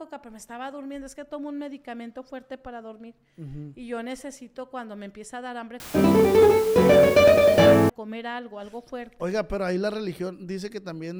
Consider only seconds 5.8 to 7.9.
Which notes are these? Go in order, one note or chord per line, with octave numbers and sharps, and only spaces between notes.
D#2 D#3 G3 C4 D#4
E4
A4
G4
A4
G#4
A4
D2 C#3 F#3 A3 C4 B4
D5
C#5
D5
D#5
D5
D#5
G#2 E3 A3 C4 D5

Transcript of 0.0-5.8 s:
coca, pero me estaba durmiendo. Es que tomo un medicamento fuerte para dormir. Y yo necesito, cuando me empieza a dar hambre,